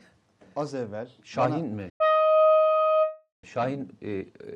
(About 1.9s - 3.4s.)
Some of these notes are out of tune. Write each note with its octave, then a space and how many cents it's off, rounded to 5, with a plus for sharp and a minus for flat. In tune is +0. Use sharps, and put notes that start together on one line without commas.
D#5 +10